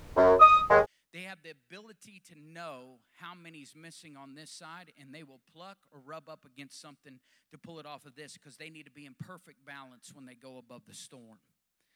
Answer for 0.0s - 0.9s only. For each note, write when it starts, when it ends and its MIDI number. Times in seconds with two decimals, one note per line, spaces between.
0.16 0.33 42
0.40 0.60 87
0.70 0.79 39
0.70 0.79 56